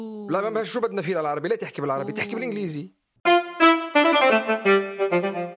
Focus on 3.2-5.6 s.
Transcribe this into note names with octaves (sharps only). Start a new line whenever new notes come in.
F4
E4
D4
E4
D4
C4
A3
A3
G3
G3
F3
G3
F3